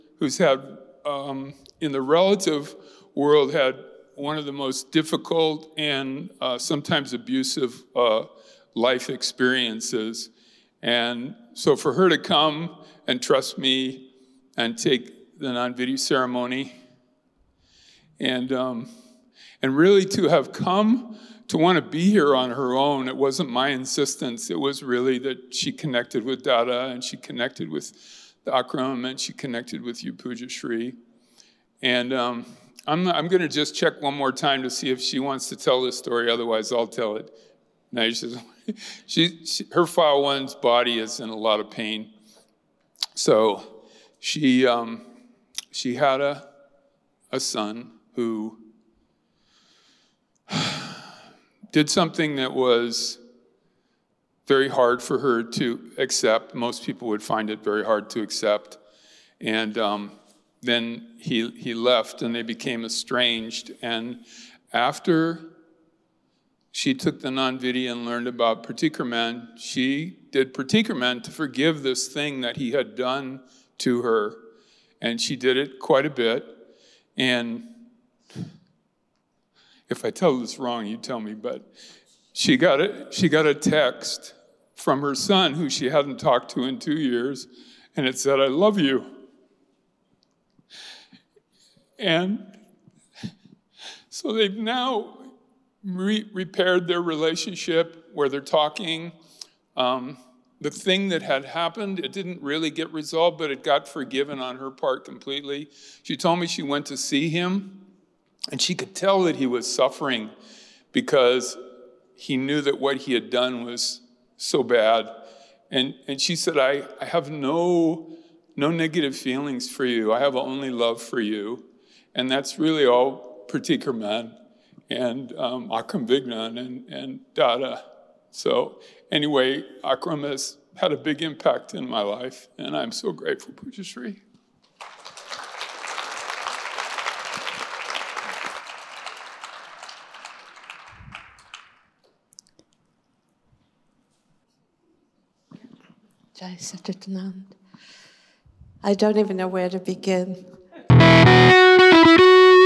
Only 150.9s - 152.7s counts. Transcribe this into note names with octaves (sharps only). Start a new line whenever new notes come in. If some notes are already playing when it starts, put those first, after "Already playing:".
Already playing: E2 B2
E4
F#4
F#4
E4
E4
F#4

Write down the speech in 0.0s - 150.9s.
who's had, um, in the relative world, had one of the most difficult and uh, sometimes abusive uh, life experiences. And so for her to come and trust me and take the Gnan-Vidhi ceremony and, um, and really to have come to want to be here on her own. It wasn't my insistence. It was really that she connected with Dada and she connected with the Akram and she connected with you, Pujyashree. And um, I'm, I'm going to just check one more time to see if she wants to tell this story. Otherwise, I'll tell it. Now she says, she, she, her file one's body is in a lot of pain. So she, um, she had a, a son who did something that was very hard for her to accept. Most people would find it very hard to accept. And um, then he, he left and they became estranged. And after she took the Gnan-Vidhi and learned about Pratikar she did Pratikar to forgive this thing that he had done to her. And she did it quite a bit. And if I tell this wrong, you tell me, but she got a, she got a text from her son who she hadn't talked to in two years, and it said, I love you. And so they've now re- repaired their relationship where they're talking. Um, the thing that had happened, it didn't really get resolved, but it got forgiven on her part completely. She told me she went to see him and she could tell that he was suffering because he knew that what he had done was so bad. And, and she said, I, I have no, no negative feelings for you. I have only love for you. And that's really all Pratikar and um, Akram Vignan and, and Dada. So anyway, Akram has had a big impact in my life, and I'm so grateful, Pujyashree. Jai Satitanand. I don't even know where to begin.